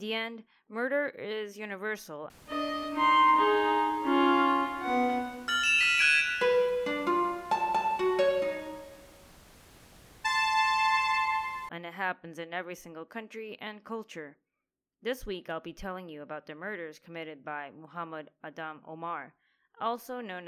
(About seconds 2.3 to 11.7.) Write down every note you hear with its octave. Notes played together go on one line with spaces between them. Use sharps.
D4 D#5
D#4 C6
D#4 G#4
C#4 F4
B3 F#5
F6 A6 F#7
E7 F7
F6 B6 D#7
F#6 G#6 D7 D#7
B4
D4
F4
A5
A5
F#4
C#5
D#4
A5 C6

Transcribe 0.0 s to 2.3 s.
the end, murder is universal